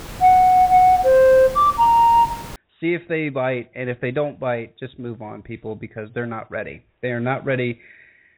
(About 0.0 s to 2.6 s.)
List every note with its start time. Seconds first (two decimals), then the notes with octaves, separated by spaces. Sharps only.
0.21 F#5
0.70 F#5
1.04 C5
1.55 D6
1.78 A#5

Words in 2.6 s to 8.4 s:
see if they bite, and if they don't bite, just move on, people, because they're not ready. They are not ready